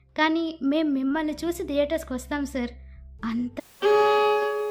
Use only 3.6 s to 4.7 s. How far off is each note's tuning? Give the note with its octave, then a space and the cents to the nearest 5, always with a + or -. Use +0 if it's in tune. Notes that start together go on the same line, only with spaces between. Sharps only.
G#4 +20 C#5 +35